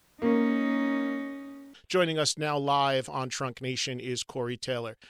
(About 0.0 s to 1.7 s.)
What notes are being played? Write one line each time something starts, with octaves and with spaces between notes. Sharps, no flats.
A#3 C#4 D#4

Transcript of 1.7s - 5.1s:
Joining us now live on Trunk Nation is Corey Taylor.